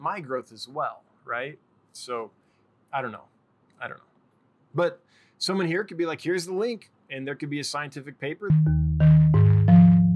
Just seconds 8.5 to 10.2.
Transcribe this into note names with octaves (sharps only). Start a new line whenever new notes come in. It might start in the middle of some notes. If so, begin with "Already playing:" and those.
Already playing: D#3
D#2
D#3
G#2
F3